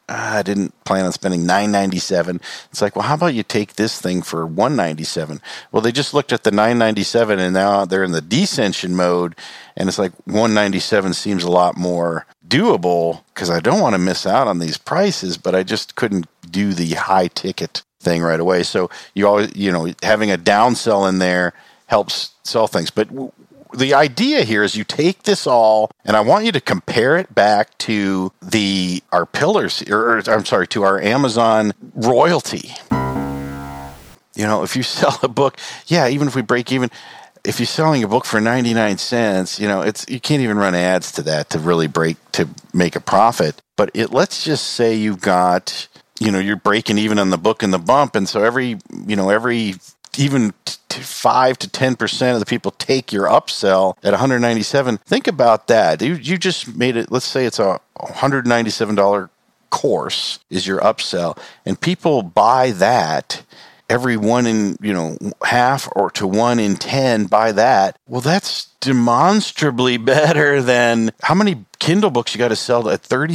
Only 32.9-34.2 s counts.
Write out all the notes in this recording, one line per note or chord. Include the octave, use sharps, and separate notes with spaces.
C2 B5
C#2